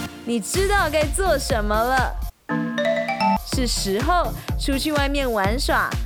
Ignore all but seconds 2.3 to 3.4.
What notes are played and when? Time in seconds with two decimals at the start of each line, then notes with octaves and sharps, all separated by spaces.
2.49 E3 A#3 D4
2.78 D5
2.85 E5
2.96 E5
3.08 G5
3.20 G3 A5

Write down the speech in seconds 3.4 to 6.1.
是时候出去外面玩耍、